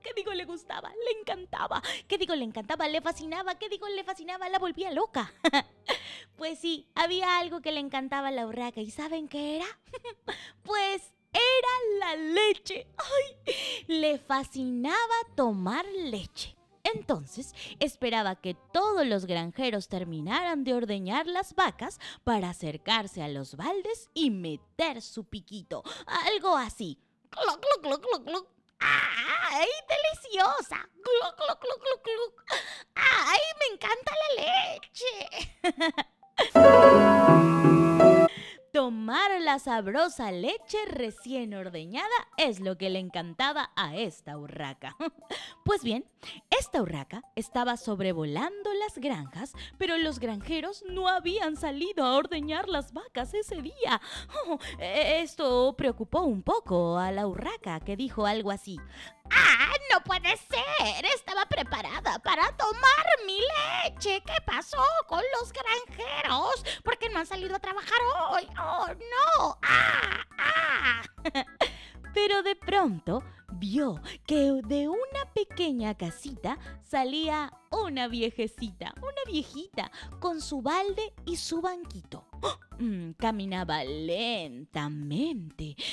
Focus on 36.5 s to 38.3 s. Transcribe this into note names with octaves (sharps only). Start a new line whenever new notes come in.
F#2 E5
C#5
B4
C#5
G#3
E3
E3
F#3 E5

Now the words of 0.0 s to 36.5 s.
¿Qué digo le gustaba? Le encantaba. ¿Qué digo le encantaba? Le fascinaba. ¿Qué digo le fascinaba? La volvía loca. pues sí, había algo que le encantaba a la urraca. ¿Y saben qué era? pues era la leche. ¡Ay! Le fascinaba tomar leche. Entonces esperaba que todos los granjeros terminaran de ordeñar las vacas para acercarse a los baldes y meter su piquito. Algo así. ¡Ay, deliciosa! ¡Cluc, cluc, cluc, cluc, cluc! ¡Ay, me encanta la leche!